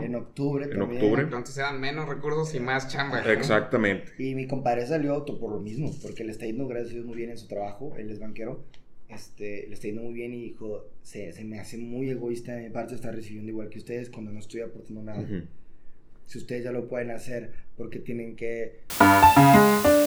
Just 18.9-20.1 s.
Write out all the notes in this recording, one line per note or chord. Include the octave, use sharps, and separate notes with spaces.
G2
A5
C#3
G#3
D4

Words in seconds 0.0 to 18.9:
En octubre En también. octubre. Entonces eran menos recursos y más chamba. ¿no? Exactamente. Y mi compadre salió auto por lo mismo, porque le está yendo, gracias a Dios, muy bien en su trabajo. Él es banquero. Este, le está yendo muy bien y dijo, se, se me hace muy egoísta de mi parte estar recibiendo igual que ustedes cuando no estoy aportando nada. Ujú. Si ustedes ya lo pueden hacer, porque tienen que...